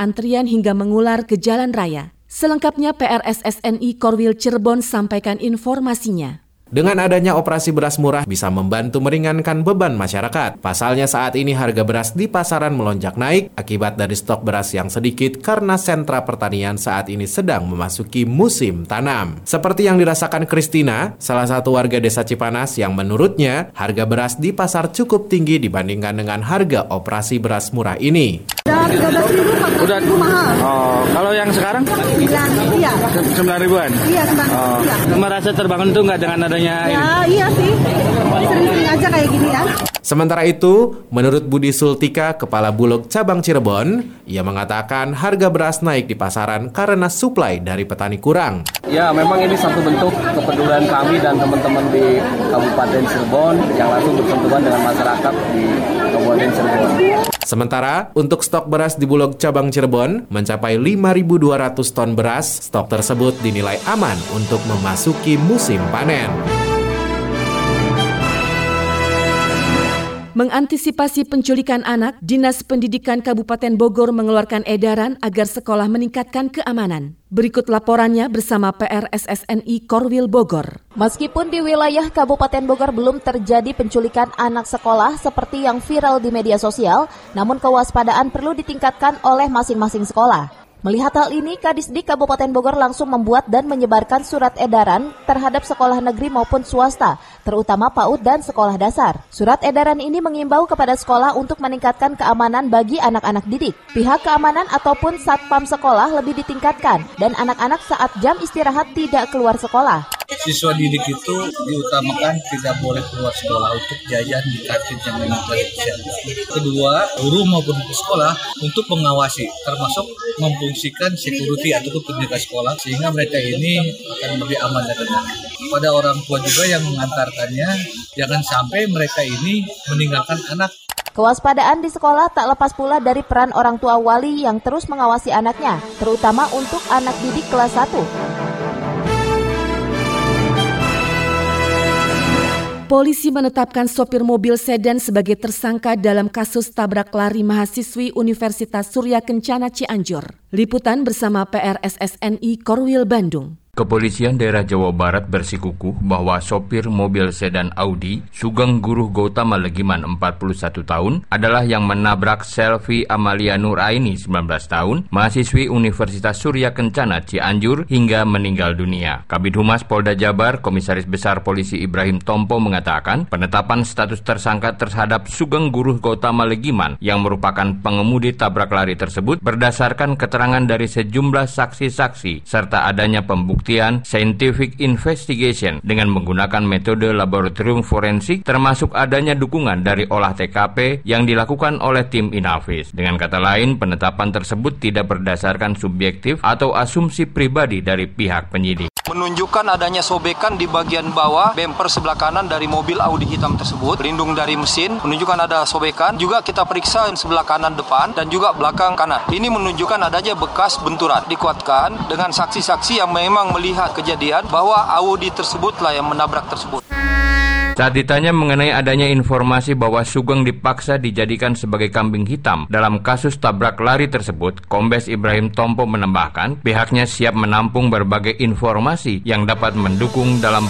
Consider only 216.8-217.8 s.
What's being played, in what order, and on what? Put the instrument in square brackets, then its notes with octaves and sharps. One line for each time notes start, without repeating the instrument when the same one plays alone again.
[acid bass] A#1 [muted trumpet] C#4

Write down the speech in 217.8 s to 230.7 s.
Saat ditanya mengenai adanya informasi bahwa Sugeng dipaksa dijadikan sebagai kambing hitam dalam kasus tabrak lari tersebut, Kombes Ibrahim Tompo menambahkan pihaknya siap menampung berbagai informasi yang dapat mendukung dalam